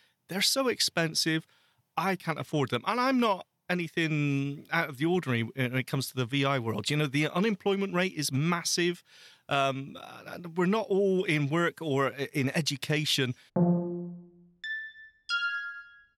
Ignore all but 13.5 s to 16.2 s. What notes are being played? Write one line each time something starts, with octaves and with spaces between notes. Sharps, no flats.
F3
A6
F6 G#6